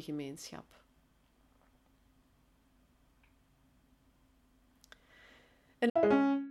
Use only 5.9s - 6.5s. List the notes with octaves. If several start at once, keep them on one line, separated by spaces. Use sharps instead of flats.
E4
G#3
C#4